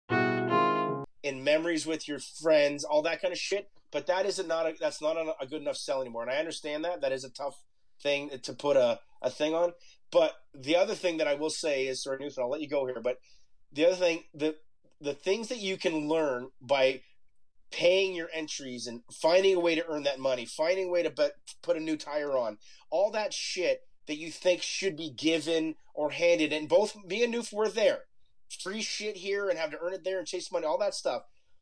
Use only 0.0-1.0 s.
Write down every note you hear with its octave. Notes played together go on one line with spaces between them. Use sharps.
B2 G3 B3 E4 F#4 G#4
D#3 G#3 C4 E4 F4
C#3